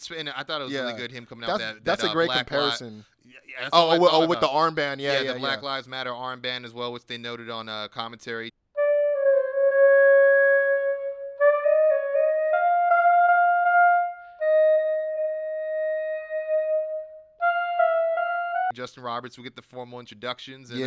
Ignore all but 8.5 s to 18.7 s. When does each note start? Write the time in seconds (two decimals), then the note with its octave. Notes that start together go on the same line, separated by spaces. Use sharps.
8.77 D5
9.15 C#5
9.25 C#5
9.33 C5
9.52 C#5
9.71 C#5
11.40 D5
11.65 D#5
11.91 C#5
12.15 D#5
12.53 F5
12.90 F5
13.28 F5
13.65 F5
14.41 D#5
14.78 D#5
15.16 D#5
17.42 F5
17.79 E5
18.17 F5
18.54 F#5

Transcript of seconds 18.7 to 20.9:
Justin Roberts will get the formal introductions, and Yeah.